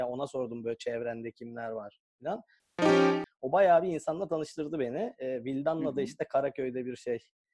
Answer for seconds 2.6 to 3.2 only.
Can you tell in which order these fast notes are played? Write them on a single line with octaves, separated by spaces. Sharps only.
F3 D#4 G4 C#4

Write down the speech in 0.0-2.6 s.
Ya ona sordum böyle çevrende kimler var falan.